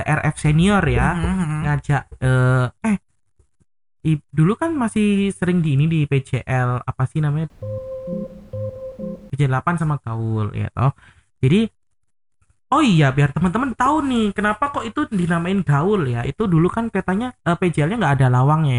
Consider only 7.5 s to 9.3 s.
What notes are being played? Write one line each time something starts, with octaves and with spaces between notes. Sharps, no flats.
G#2 C5
F3
G#3
G#2 C5
C5
F3 G#3 C5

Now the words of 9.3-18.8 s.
PCL 8 sama gaul ya toh. Jadi Oh iya, biar teman-teman tahu nih kenapa kok itu dinamain gaul ya. Itu dulu kan katanya eh, PCL-nya nggak ada lawangnya